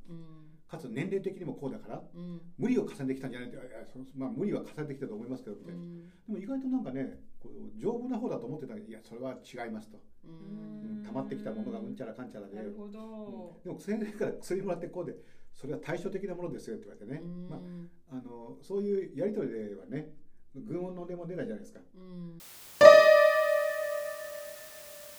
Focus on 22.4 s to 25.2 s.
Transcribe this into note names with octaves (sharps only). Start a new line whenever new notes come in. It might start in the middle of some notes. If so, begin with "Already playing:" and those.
D5 D#5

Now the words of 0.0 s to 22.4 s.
うん。かつ年齢的にもこうだからうん。無理を重ねてきたんじゃないっていやいやそのまあ無理は重ねてきたと思いますけどみたいな、うん。でも意外となんかねこう丈夫な方だと思ってたらいやそれは違いますと、溜まってきたものがうんちゃらかんちゃらで。でも先生から薬もらってこうでそれは対照的なものですよって言われてね、うん。まあ、あのそういうやり取りではね群の音も出ないじゃないですか、うん。